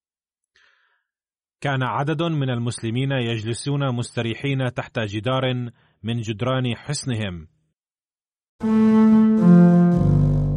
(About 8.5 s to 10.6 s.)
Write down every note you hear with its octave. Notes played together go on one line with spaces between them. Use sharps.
A3
F3
G1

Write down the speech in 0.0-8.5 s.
كان عدد من المسلمين يجلسون مستريحين تحت جدار من جدران حصنهم.